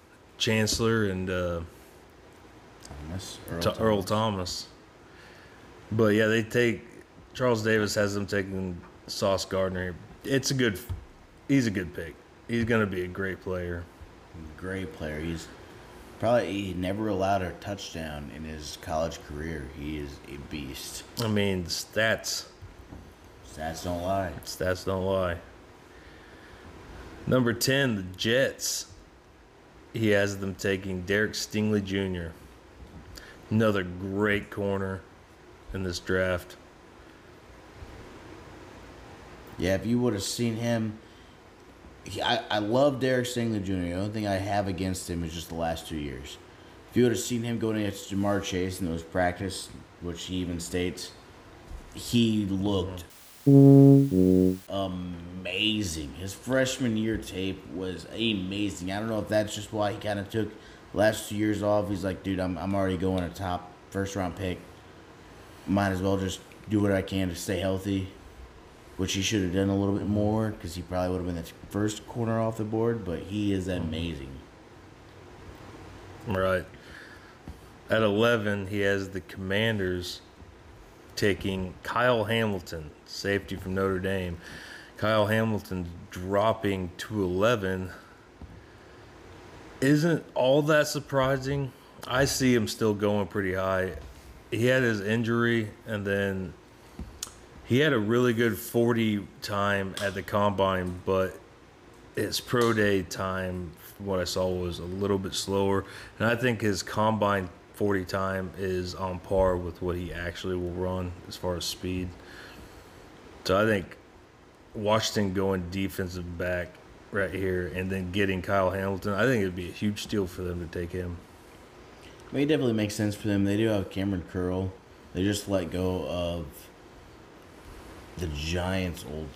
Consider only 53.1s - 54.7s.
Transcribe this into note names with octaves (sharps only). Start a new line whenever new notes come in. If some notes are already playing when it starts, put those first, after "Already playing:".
C#3
F#2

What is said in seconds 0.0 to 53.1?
Chancellor and uh, Thomas, Earl, T- Earl Thomas. But yeah, they take Charles Davis has them taking Sauce Gardner. It's a good. He's a good pick. He's going to be a great player. Great player. He's probably he never allowed a touchdown in his college career. He is a beast. I mean, stats Stats don't lie. stats don't lie. Number ten, the Jets. He has them taking Derek Stingley Jr. Another great corner in this draft. Yeah, if you would have seen him, he, I, I love Derek Stingley Jr. The only thing I have against him is just the last two years. If you would have seen him going against Ja'Marr Chase in those practice, which he even states, he looked